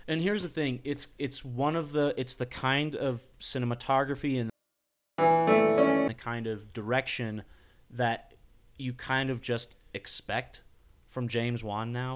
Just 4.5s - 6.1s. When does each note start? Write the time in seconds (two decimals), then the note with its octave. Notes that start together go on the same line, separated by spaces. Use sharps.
5.18 E3
5.47 A3
5.78 C#4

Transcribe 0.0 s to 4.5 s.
And here's the thing: it's it's one of the it's the kind of cinematography and